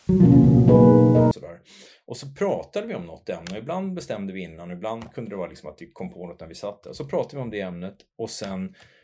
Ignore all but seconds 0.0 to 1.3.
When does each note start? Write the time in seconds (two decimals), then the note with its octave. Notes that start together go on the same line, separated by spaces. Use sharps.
0.09 F#3
0.20 B2 F3 A#3 C#4
0.32 C#3
0.44 B2
0.56 B2
0.68 F#3 A#3 D#4 G#4 B4
1.15 A#4 D#5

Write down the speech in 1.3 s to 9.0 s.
sådär. Och så pratade vi om något ämne. Ibland bestämde vi innan, ibland kunde det vara liksom att vi kom på något när vi satt där. Så pratade vi om det ämnet och sen